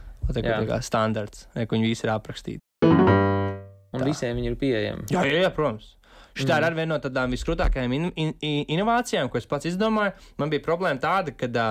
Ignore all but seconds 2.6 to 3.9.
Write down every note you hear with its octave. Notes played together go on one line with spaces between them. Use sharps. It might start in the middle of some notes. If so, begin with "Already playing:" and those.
E3
F#2
F#3
G2